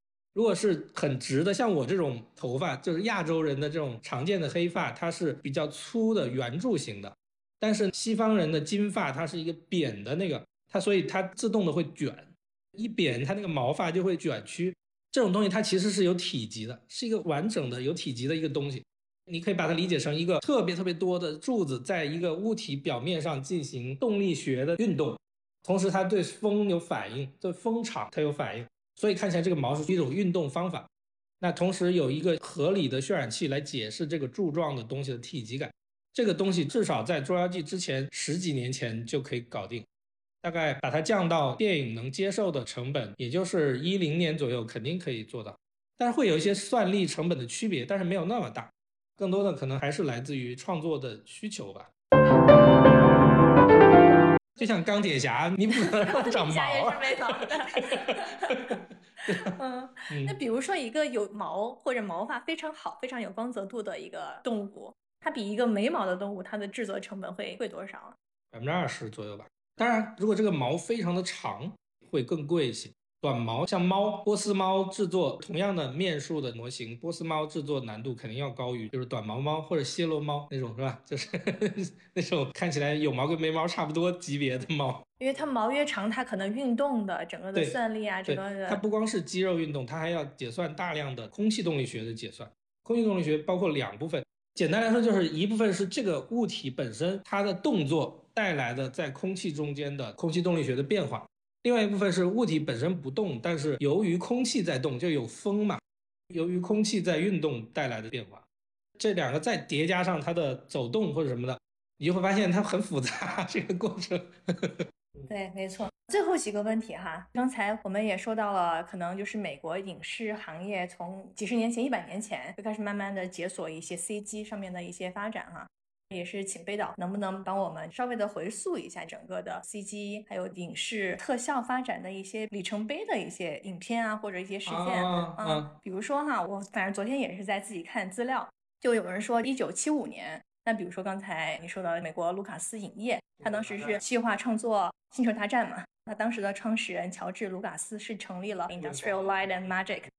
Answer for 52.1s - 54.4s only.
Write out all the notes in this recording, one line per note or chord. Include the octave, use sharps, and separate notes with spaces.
D2 C5
C3 E3
D2 D5
C3 E3
D2 C5
C3 E3
D2
C3 E3
G2 B4
A4
E3
G4
G2 F4
E3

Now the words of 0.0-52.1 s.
如果是很直的，像我这种头发，就是亚洲人的这种常见的黑发，它是比较粗的圆柱形的。但是西方人的金发，它是一个扁的那个，它所以它自动的会卷，一扁它那个毛发就会卷曲。这种东西它其实是有体积的，是一个完整的有体积的一个东西。你可以把它理解成一个特别特别多的柱子，在一个物体表面上进行动力学的运动。同时，它对风有反应，对风场它有反应，所以看起来这个毛是一种运动方法。那同时有一个合理的渲染器来解释这个柱状的东西的体积感。这个东西至少在《捉妖记》之前十几年前就可以搞定，大概把它降到电影能接受的成本，也就是一零年左右，肯定可以做到。但是会有一些算力成本的区别，但是没有那么大，更多的可能还是来自于创作的需求吧。